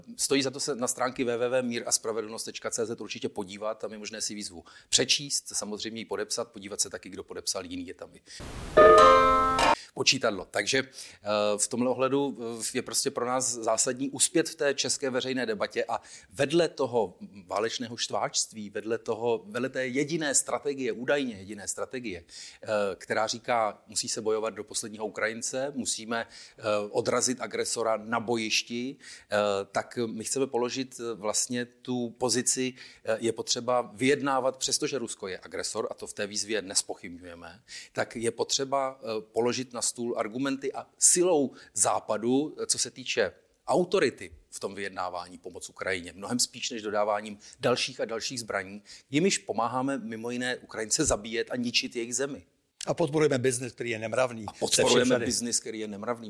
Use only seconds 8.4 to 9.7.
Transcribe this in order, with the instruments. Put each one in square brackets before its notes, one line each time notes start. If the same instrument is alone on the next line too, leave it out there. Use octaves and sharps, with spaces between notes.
[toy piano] A4 D#5
[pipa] C4
D3 D#3 A#3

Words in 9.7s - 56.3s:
počítadlo. Takže v tomhle ohledu je prostě pro nás zásadní uspět v té české veřejné debatě a vedle toho válečného štváčství, vedle, toho, vedle té jediné strategie, údajně jediné strategie, eh, která říká, musí se bojovat do posledního Ukrajince, musíme eh, odrazit agresora na bojišti, eh, tak my chceme položit vlastně tu pozici, je potřeba vyjednávat, přestože Rusko je agresor, a to v té výzvě nespochybňujeme, tak je potřeba položit na stůl argumenty a silou západu, co se týče autority v tom vyjednávání pomoc Ukrajině, mnohem spíš než dodáváním dalších a dalších zbraní, jimiž pomáháme mimo jiné Ukrajince zabíjet a ničit jejich zemi. A podporujeme biznis, který je nemravný. A podporujeme biznis, který je nemravný.